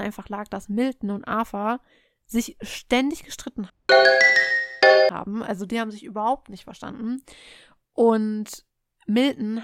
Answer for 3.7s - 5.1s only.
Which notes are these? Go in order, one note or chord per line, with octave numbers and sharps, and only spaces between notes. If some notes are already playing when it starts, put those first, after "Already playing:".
G4 C5 E5 G5 F#6
G#6
B6
A#6
G4 C5 D#5 G5 A6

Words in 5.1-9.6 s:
haben. Also die haben sich überhaupt nicht verstanden. Und Milton